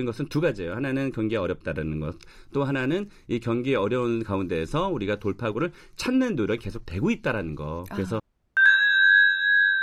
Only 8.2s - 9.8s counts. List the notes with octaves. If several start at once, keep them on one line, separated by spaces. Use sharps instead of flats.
G6
G#6